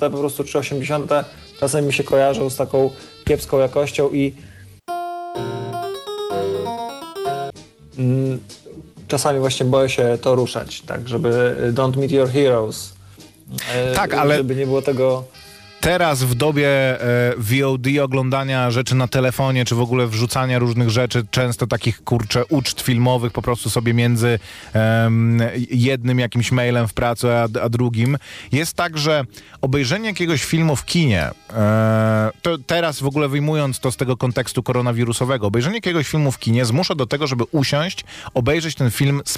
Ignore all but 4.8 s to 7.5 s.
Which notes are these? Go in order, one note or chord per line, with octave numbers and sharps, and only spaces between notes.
F4
C2 A#2 F3
F4
G4
C#5
G#4
G#4
G2 E3 F4
G3
G#3
A#3
A#3
C#4
E4
G4
C#3 F3 F4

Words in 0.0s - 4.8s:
po prostu, czy 80. czasem mi się kojarzą z taką kiepską jakością i